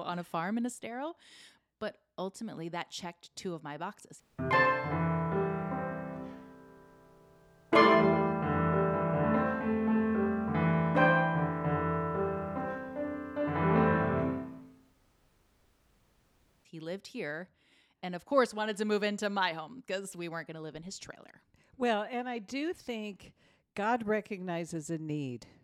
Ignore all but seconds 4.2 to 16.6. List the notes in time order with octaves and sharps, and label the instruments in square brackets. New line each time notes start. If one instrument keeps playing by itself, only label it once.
[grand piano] C3
[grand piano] D3 [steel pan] C5 A5 C6
[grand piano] D3
E3
G3
C4
[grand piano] A3 [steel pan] E4 A4 D5 C6
[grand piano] G3
E3
G3
G3
D3
E3
G3
E3
D3
A3
C4
A3
A3
G3
D3
E3
[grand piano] E3 [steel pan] D4 C5 G5
[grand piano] D3
D3
E3
G3
C4
D4
D4
D3
E3
G3
A3
C4
A2
C3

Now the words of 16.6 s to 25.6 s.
He lived here, and of course, wanted to move into my home because we weren't going to live in his trailer. Well, and I do think God recognizes a need